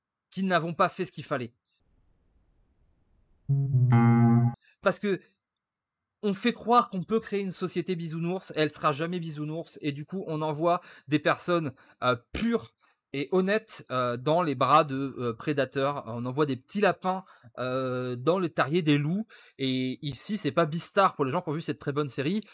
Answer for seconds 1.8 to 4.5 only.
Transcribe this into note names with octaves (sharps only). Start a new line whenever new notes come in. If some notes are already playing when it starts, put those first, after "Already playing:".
C#3
B2
A#2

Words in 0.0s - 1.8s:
qui n'avons pas fait ce qu'il fallait.